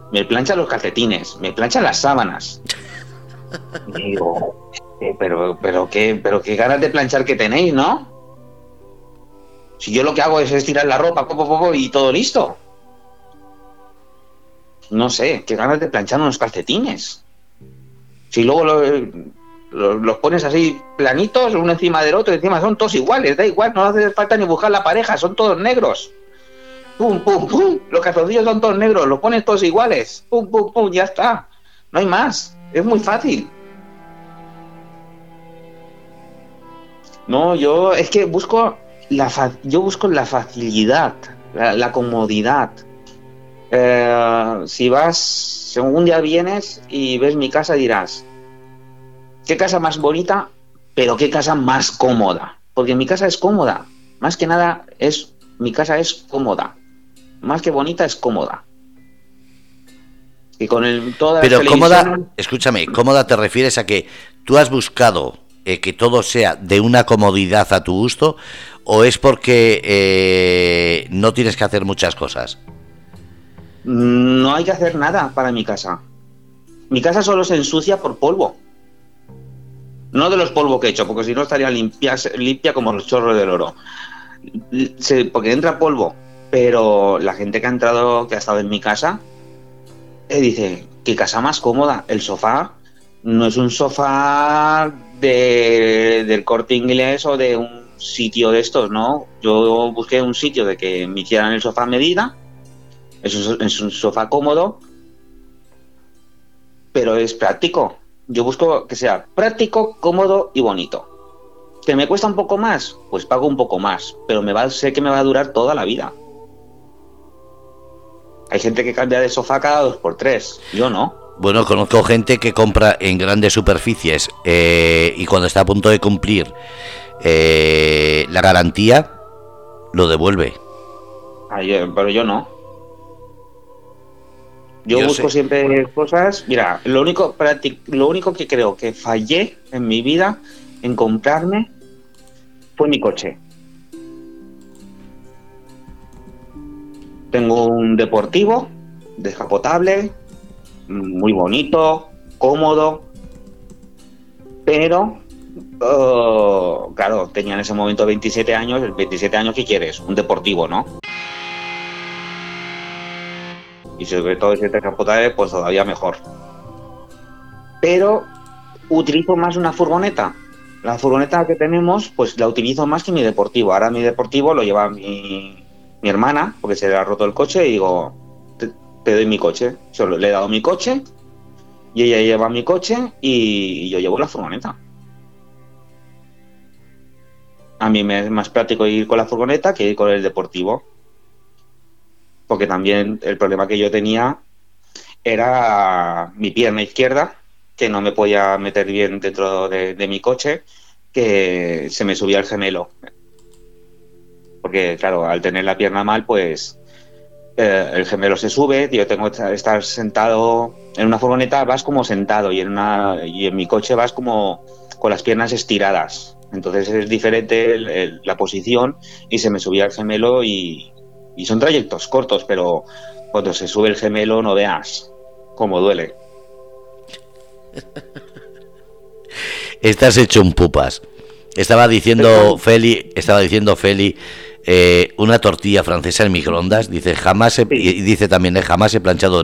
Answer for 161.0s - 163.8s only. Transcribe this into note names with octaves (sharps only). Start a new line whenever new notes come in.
F3 G#4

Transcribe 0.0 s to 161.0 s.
Me plancha los calcetines, me plancha las sábanas. Y digo, eh, pero, pero, qué, pero qué ganas de planchar que tenéis, ¿no? Si yo lo que hago es estirar la ropa, poco, poco, y todo listo. No sé, qué ganas de planchar unos calcetines. Si luego los pones así planitos, uno encima del otro, encima son todos iguales, da igual, no hace falta ni buscar la pareja, son todos negros. Pum, pum, pum, los calzoncillos son todos negros, los pones todos iguales. Pum, pum, pum, ya está. No hay más, es muy fácil. No, yo es que busco la yo busco la facilidad, la, comodidad. Eh, si vas, si un día vienes y ves mi casa dirás, qué casa más bonita, pero qué casa más cómoda. Porque mi casa es cómoda. Más que nada es mi casa es cómoda. Más que bonita es cómoda. Y con el, toda Pero cómoda, escúchame, cómoda te refieres a que tú has buscado eh, que todo sea de una comodidad a tu gusto o es porque eh, no tienes que hacer muchas cosas? No hay que hacer nada para mi casa. Mi casa solo se ensucia por polvo. No de los polvos que he hecho, porque si no estaría limpia, limpia como los chorros del oro. porque entra polvo. Pero la gente que ha entrado, que ha estado en mi casa, eh, dice, qué casa más cómoda. El sofá no es un sofá del corte inglés o de un sitio de estos, ¿no? Yo busqué un sitio de que me hicieran el sofá a medida, es un, es un sofá cómodo, pero es práctico. Yo busco que sea práctico, cómodo y bonito. ¿Que me cuesta un poco más? Pues pago un poco más, pero me va, sé que me va a durar toda la vida. Hay gente que cambia de sofá cada dos por tres, yo no. Bueno, conozco gente que compra en grandes superficies eh, y cuando está a punto de cumplir eh, la garantía, lo devuelve. pero yo no. Yo, busco siempre cosas. Mira, lo único, lo único que creo que fallé en mi vida en comprarme fue mi coche. Tengo un deportivo descapotable, muy bonito, cómodo, pero oh, claro, tenía en ese momento 27 años, 27 años ¿qué quieres? Un deportivo, ¿no?